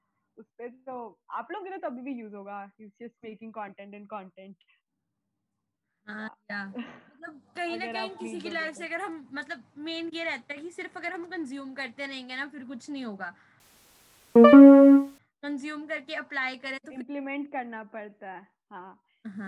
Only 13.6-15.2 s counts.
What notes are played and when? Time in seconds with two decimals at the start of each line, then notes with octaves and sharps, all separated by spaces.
14.35 A#3
14.44 D5
14.53 C#4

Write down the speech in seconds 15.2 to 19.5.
कंज्यूम करके अप्लाई करें तो इम्प्लीमेंट करना पड़ता है हाँ। हाँ.